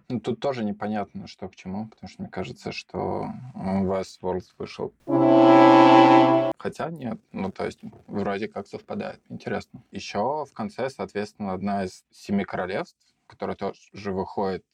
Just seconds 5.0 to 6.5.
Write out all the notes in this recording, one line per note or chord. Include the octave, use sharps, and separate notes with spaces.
C3 C#4 D4 E4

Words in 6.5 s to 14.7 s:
Хотя нет, ну, то есть вроде как совпадает. Интересно. Еще в конце, соответственно, одна из семи королевств который тоже выходит.